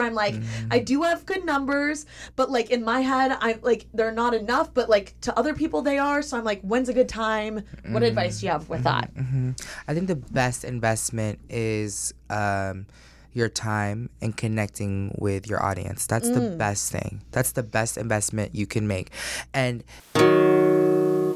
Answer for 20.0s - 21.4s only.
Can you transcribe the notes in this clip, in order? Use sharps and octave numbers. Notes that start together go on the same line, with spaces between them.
D#3 F#3